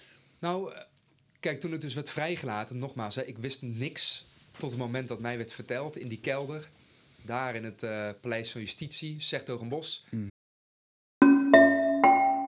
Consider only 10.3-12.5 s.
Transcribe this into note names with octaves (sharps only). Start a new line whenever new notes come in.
C#4
E5
G5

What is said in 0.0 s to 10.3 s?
Nou, kijk, toen ik dus werd vrijgelaten, nogmaals, hè, ik wist niks tot het moment dat mij werd verteld in die kelder. Daar in het Paleis van Justitie, Sertogenbos.